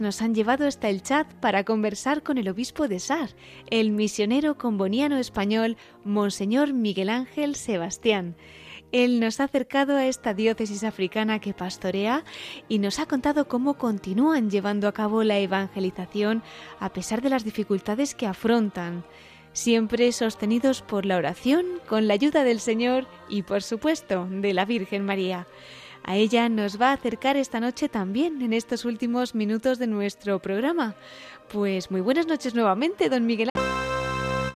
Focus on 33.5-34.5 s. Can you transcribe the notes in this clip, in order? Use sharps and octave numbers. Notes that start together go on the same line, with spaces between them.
C2 C5 E6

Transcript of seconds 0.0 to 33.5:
nos han llevado hasta el chat para conversar con el obispo de Sar, el misionero comboniano español Monseñor Miguel Ángel Sebastián. Él nos ha acercado a esta diócesis africana que pastorea y nos ha contado cómo continúan llevando a cabo la evangelización a pesar de las dificultades que afrontan, siempre sostenidos por la oración, con la ayuda del Señor y, por supuesto, de la Virgen María. A ella nos va a acercar esta noche también en estos últimos minutos de nuestro programa. Pues muy buenas noches nuevamente, don Miguel